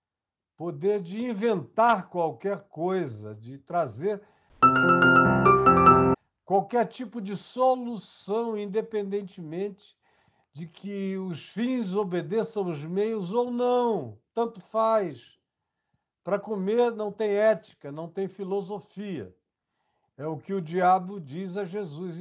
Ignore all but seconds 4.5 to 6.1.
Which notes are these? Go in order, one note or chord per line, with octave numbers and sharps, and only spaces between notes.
C3 E6
F6
F3
E6
C3 F6
E6
C2
G3 D6
F2 E6
D6
C3 E6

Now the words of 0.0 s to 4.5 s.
poder de inventar qualquer coisa, de trazer